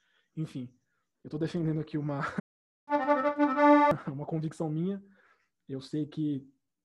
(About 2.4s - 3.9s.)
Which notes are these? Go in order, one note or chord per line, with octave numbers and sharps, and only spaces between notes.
D4
C4
D4
C4
D4
D4
C4
D4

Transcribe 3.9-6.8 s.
uma convicção minha. Eu sei que